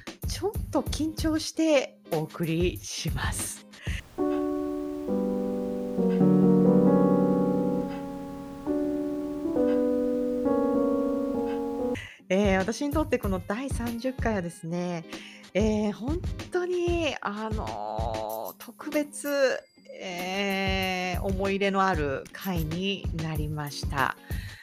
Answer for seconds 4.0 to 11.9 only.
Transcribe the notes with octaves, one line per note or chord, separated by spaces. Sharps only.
D4 F#4
G3 B3
F#3 A#3
D3 F#3
F#3 A#3
G3 B3
A#3 C#4
D4 F#4
E4
B3 D4
A#3 C#4
A#3 C#4
A#3 C#4
B3